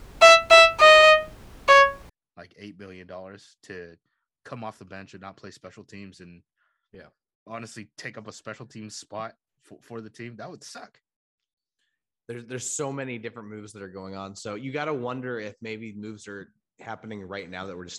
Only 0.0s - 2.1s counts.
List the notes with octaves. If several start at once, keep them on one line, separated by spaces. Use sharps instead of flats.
E5
E5
D#5
C#5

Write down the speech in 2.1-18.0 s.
like eight billion dollars to come off the bench and not play special teams and Yeah. honestly take up a special teams spot for, for the team? That would suck. There's there's so many different moves that are going on. So you got to wonder if maybe moves are happening right now that we're just